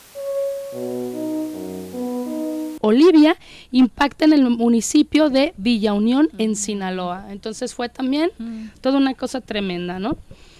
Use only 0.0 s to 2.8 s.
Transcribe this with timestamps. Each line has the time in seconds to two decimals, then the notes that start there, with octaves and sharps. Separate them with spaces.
0.16 C#5
0.72 B2
1.14 D#4
1.53 F#2
1.93 B3
2.26 D#4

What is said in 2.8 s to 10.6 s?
Olivia impacta en el municipio de Villa Unión en Sinaloa. Entonces fue también toda una cosa tremenda, ¿no?